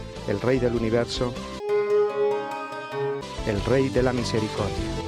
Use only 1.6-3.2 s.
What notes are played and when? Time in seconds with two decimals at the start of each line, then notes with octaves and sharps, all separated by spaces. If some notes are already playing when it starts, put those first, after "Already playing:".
Already playing: G#4
1.69 G#3
1.90 G#3
2.09 C#4
2.31 D#4
2.51 D#4
2.72 D#4
2.92 C#3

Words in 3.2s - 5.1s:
el Rey de la misericordia.